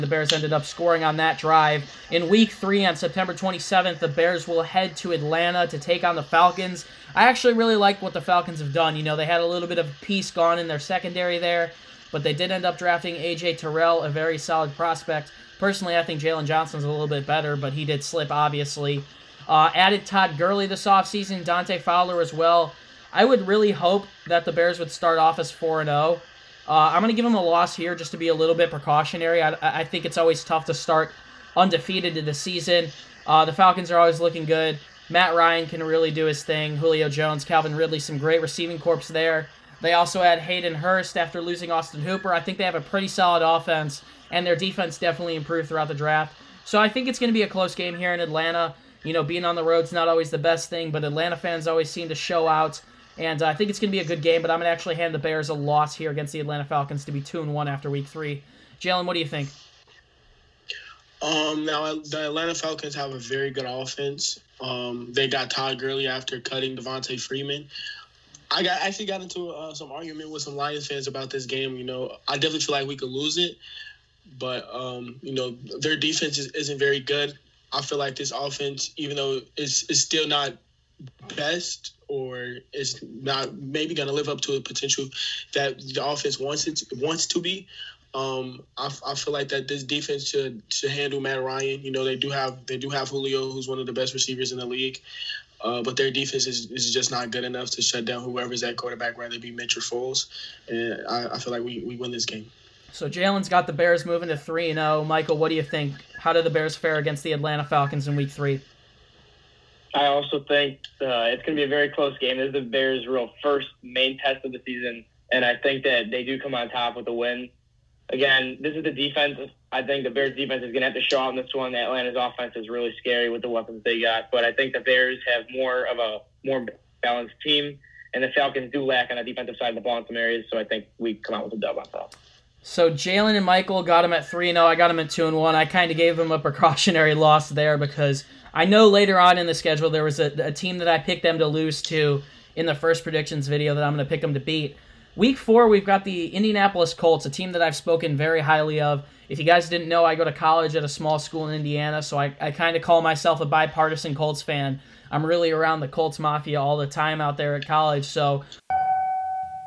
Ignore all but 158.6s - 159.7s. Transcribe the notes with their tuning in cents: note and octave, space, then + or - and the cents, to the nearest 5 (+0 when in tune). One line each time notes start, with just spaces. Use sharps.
F#5 +35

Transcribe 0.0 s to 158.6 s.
The Bears ended up scoring on that drive. In week three on September 27th, the Bears will head to Atlanta to take on the Falcons. I actually really like what the Falcons have done. You know, they had a little bit of peace gone in their secondary there, but they did end up drafting A.J. Terrell, a very solid prospect. Personally, I think Jaylon Johnson's a little bit better, but he did slip, obviously. Uh, added Todd Gurley this offseason, Dante Fowler as well. I would really hope that the Bears would start off as 4 0. Uh, I'm going to give them a loss here just to be a little bit precautionary. I, I think it's always tough to start undefeated in the season. Uh, the Falcons are always looking good. Matt Ryan can really do his thing. Julio Jones, Calvin Ridley, some great receiving corps there. They also had Hayden Hurst after losing Austin Hooper. I think they have a pretty solid offense, and their defense definitely improved throughout the draft. So I think it's going to be a close game here in Atlanta. You know, being on the road's not always the best thing, but Atlanta fans always seem to show out. And uh, I think it's going to be a good game, but I'm going to actually hand the Bears a loss here against the Atlanta Falcons to be 2 and 1 after week three. Jalen, what do you think? Um, now the Atlanta Falcons have a very good offense. Um, they got Todd Gurley after cutting Devonta Freeman. I got actually got into uh, some argument with some Lions fans about this game. You know, I definitely feel like we could lose it, but um, you know their defense is, isn't very good. I feel like this offense, even though it's, it's still not best or is not maybe going to live up to the potential that the offense wants it to, wants to be. Um, I, I feel like that this defense should should handle Matt Ryan. You know, they do have they do have Julio, who's one of the best receivers in the league. Uh, but their defense is, is just not good enough to shut down whoever's at quarterback, whether it be Mitch or Foles. And I, I feel like we, we win this game. So Jalen's got the Bears moving to 3 and 0. Michael, what do you think? How did the Bears fare against the Atlanta Falcons in week three? I also think uh, it's going to be a very close game. This is the Bears' real first main test of the season, and I think that they do come on top with a win. Again, this is the defense. I think the Bears' defense is going to have to show in this one. Atlanta's offense is really scary with the weapons they got, but I think the Bears have more of a more balanced team, and the Falcons do lack on the defensive side of the ball in some areas. So I think we come out with a dub on top. So Jalen and Michael got him at three and zero. I got him at two and one. I kind of gave him a precautionary loss there because I know later on in the schedule there was a, a team that I picked them to lose to in the first predictions video that I'm going to pick them to beat. Week four, we've got the Indianapolis Colts, a team that I've spoken very highly of. If you guys didn't know, I go to college at a small school in Indiana, so I, I kind of call myself a bipartisan Colts fan. I'm really around the Colts Mafia all the time out there at college, so